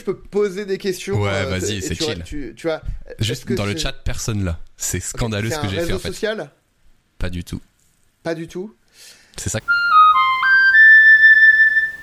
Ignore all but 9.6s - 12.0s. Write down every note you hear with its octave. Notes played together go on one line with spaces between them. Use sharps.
F6
D#6
C6
G6
A6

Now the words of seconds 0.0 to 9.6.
je peux poser des questions? Ouais, euh, vas-y, c'est chill. Tu, tu vois, Juste que dans le c'est- chat, personne là. C'est scandaleux C'est ce que un j'ai fait réseau en fait. social? Pas du tout. Pas du tout? C'est ça